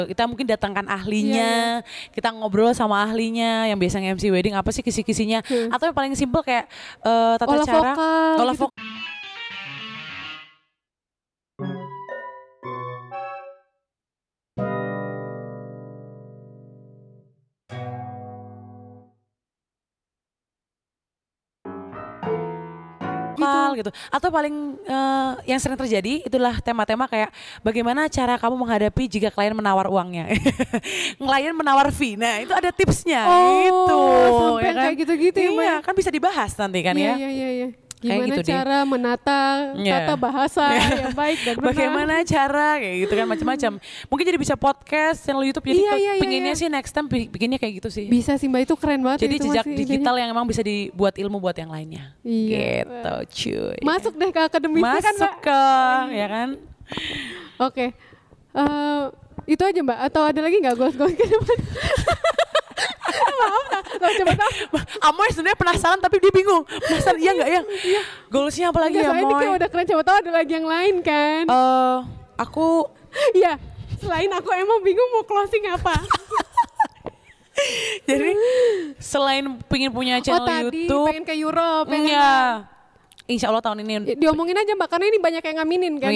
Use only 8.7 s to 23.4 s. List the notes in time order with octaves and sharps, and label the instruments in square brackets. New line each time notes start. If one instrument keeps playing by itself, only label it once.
[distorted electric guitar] A3
E4
G#5
G4
A#4
G3
C#3
A3
D#3
F#2
D#3
[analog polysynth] C#3 F#3 G#6 [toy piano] G4
[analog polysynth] B5
[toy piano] C5 E5
[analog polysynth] B2 C#6 A6 [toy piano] F4 F#4
[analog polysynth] C#5 G5 E6
[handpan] B2 D3 G3 B4 D#5 F5
[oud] G#2 B2 F#4
[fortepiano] F#2 G3
A#1 D#5 E6
[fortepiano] E2 F4 [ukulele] A4 A#5
[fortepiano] E2 A2 C6 [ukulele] C#4 F4 F#4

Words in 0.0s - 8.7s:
Kita mungkin datangkan ahlinya, Iya, kita ngobrol sama ahlinya yang biasanya MC wedding apa sih kisi-kisinya Hmm. atau yang paling simpel kayak eh, tata Olah cara vokal, olah gitu-gitu.